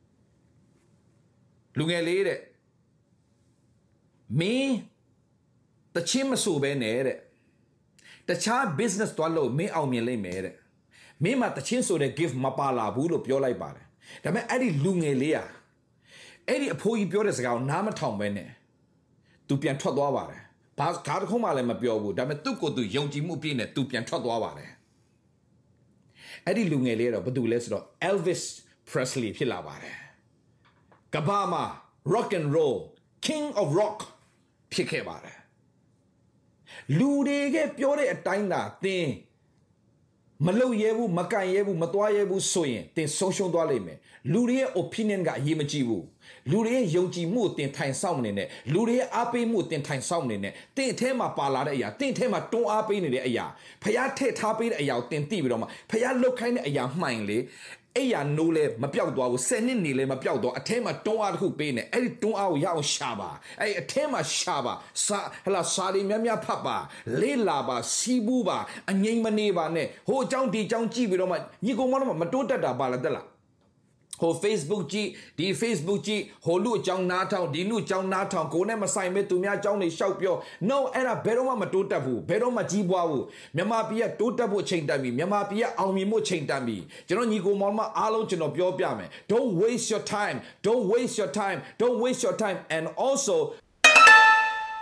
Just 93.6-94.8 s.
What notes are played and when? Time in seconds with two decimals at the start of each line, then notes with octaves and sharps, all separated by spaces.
93.84 D#5
93.96 E6
94.07 A5